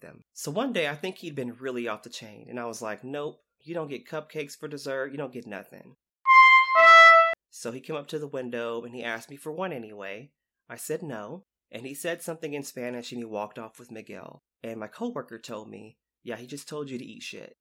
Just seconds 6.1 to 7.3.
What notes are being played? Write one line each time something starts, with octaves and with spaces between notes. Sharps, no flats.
C6
E5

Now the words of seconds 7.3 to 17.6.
So he came up to the window and he asked me for one anyway. I said no, and he said something in Spanish and he walked off with Miguel. And my coworker told me, yeah, he just told you to eat shit.